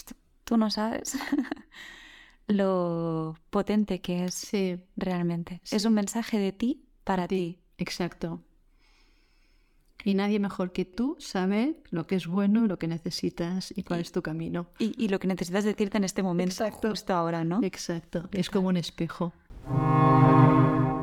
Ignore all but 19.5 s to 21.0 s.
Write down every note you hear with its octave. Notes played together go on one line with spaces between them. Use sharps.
C3 D#3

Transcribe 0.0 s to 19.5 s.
tú no sabes lo potente que es Sí, realmente. Es un mensaje de ti para ti. exacto. Y nadie mejor que tú sabe lo que es bueno, lo que necesitas y cuál es tu camino. Y, y lo que necesitas decirte en este momento, Exacto. justo ahora, ¿no? Exacto. Es como un espejo.